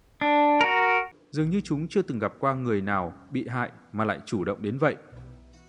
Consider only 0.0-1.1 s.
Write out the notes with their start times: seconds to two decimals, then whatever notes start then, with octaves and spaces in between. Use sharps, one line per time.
0.21 D4
0.61 F#4 A#4